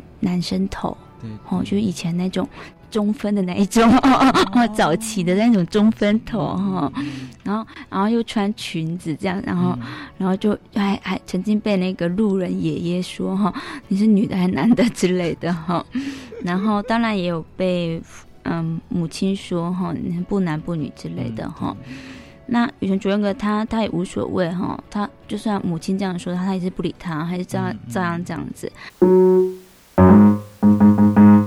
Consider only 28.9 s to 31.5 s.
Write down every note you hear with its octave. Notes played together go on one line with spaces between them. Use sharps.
F#3
F#2
G#2
G#2
G#2
G#2
G#2